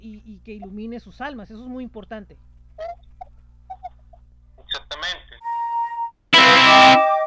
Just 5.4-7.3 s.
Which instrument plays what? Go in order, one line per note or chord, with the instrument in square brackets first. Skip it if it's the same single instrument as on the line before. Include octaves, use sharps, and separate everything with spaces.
[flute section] A#5
[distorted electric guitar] C4 E4 [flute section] B4 F5
[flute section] D#5 G5 D6